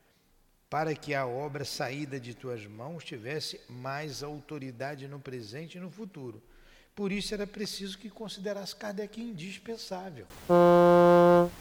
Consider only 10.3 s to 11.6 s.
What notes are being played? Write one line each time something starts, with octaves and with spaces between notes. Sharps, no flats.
F3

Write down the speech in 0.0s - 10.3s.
para que a obra saída de tuas mãos tivesse mais autoridade no presente e no futuro. Por isso era preciso que considerasse Kardec indispensável.